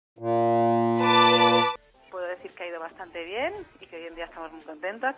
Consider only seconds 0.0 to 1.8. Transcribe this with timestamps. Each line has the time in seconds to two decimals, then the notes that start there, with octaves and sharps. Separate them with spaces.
0.19 A#2
0.99 B4 A5 D6